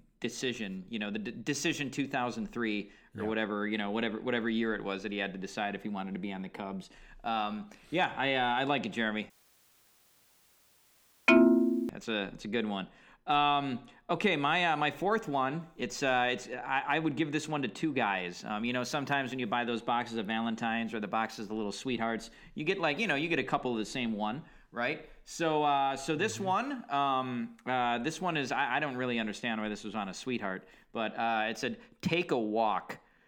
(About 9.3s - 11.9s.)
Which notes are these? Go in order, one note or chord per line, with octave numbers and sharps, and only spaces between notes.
A#3 C4 E4 F4 E5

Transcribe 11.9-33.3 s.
That's a that's a good one. Um, okay, my uh, my fourth one. It's uh, it's I, I would give this one to two guys. Um, you know, sometimes when you buy those boxes of Valentines or the boxes of the little sweethearts, you get like you know you get a couple of the same one, right? So uh, so this one, um, uh, this one is I, I don't really understand why this was on a sweetheart, but uh, it said take a walk.